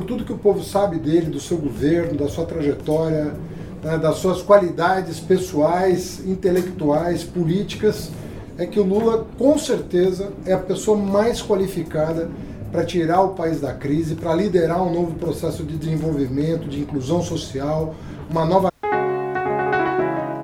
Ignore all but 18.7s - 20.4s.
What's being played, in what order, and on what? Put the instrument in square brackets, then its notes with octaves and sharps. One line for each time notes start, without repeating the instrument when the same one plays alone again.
[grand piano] G#4
C#3 G#3 F#4
F#4
C#3 G#3 G#4
F#4
G#4
F#4
E4
F#4
C#3 E3 G#3 E4
D#4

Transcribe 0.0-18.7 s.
tudo que o povo sabe dele, do seu governo, da sua trajetória, né, das suas qualidades pessoais, intelectuais, políticas, é que o Lula, com certeza, é a pessoa mais qualificada para tirar o país da crise, para liderar um novo processo de desenvolvimento, de inclusão social, uma nova